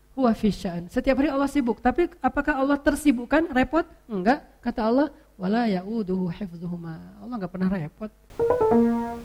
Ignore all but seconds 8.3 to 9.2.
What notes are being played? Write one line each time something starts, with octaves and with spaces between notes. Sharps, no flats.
A#4
B4
A4
A#3